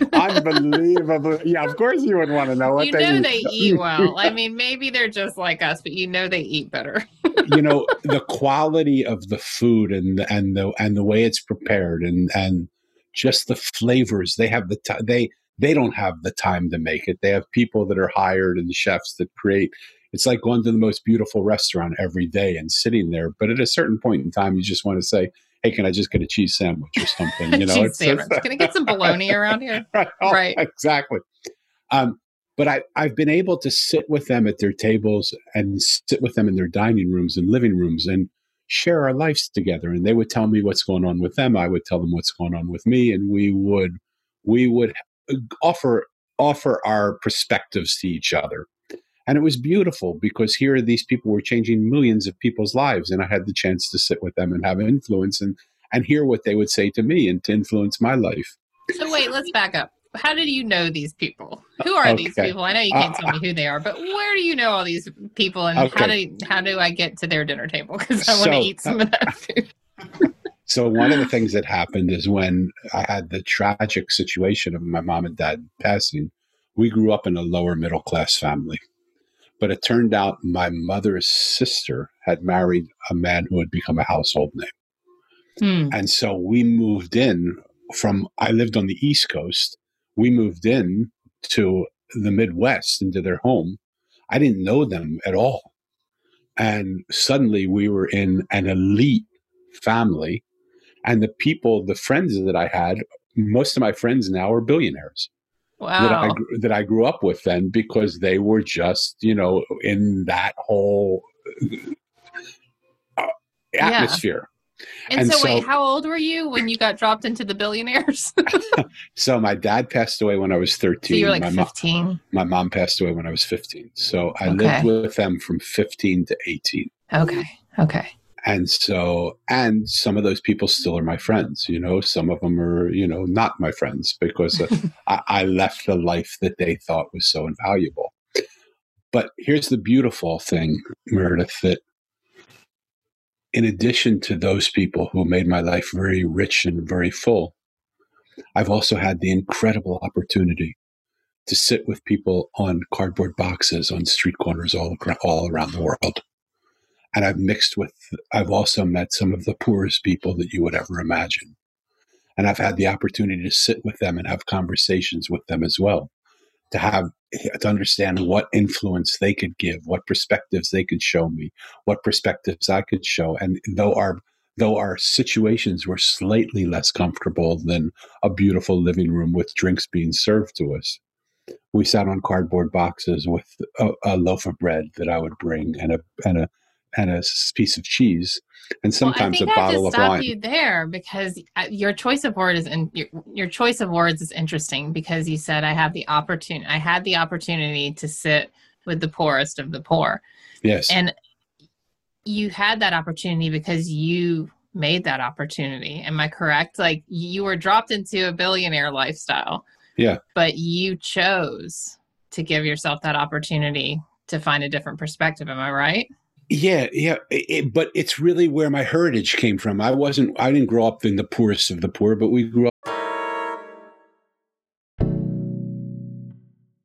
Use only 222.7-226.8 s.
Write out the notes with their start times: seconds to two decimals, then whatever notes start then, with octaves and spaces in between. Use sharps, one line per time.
222.86 G3 A3 D#4 E4 A#4 C#5
225.00 B2 D#3 F#3 A3